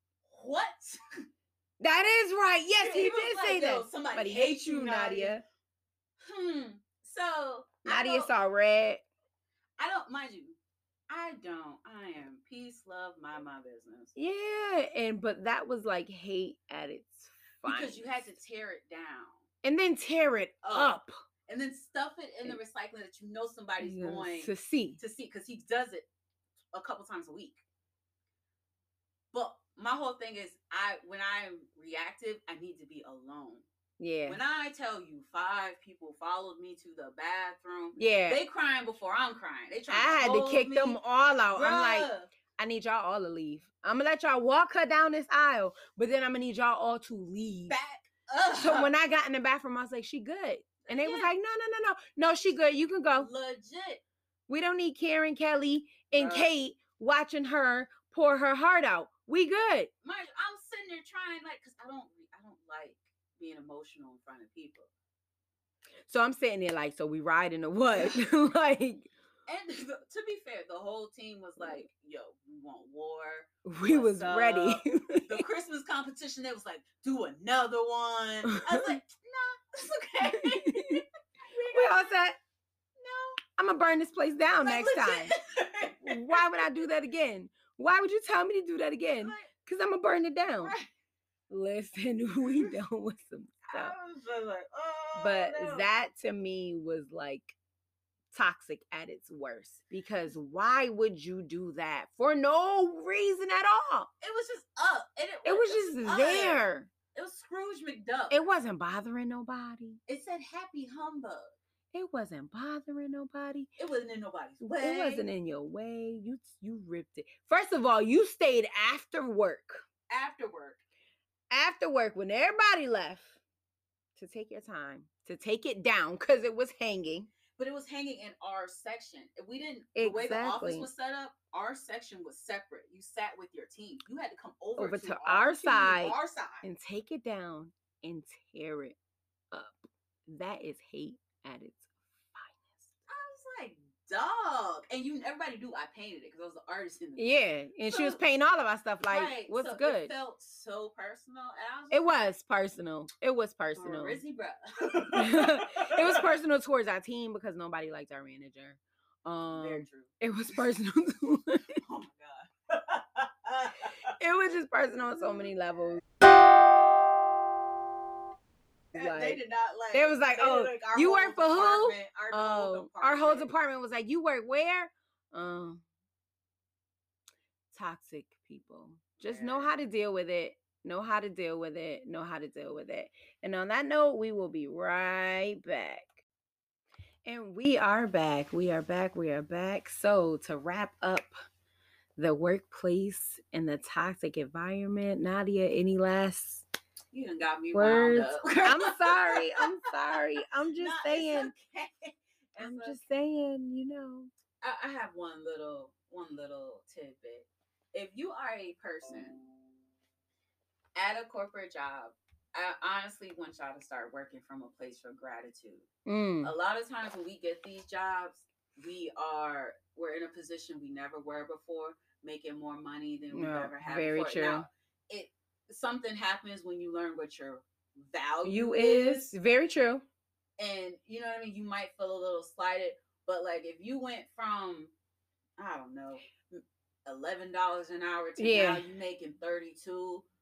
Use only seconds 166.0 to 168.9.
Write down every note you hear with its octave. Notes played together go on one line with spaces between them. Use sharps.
F4 G4 D#5 F#5